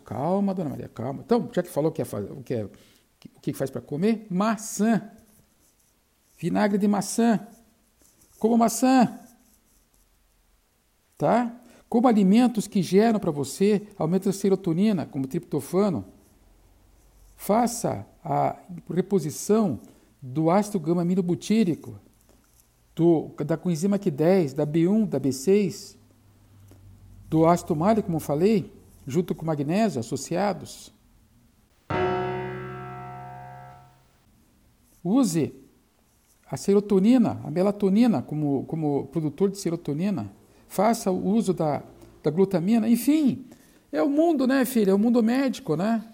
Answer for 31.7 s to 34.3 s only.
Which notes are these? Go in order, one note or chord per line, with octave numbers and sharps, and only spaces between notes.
C2 F#3